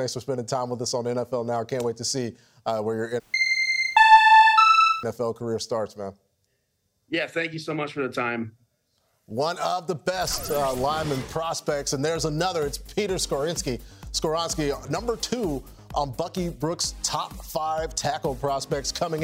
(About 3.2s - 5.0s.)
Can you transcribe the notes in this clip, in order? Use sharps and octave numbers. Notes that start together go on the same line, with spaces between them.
C7
A5
E6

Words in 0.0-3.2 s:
thanks for spending time with us on NFL Now. Can't wait to see uh, where your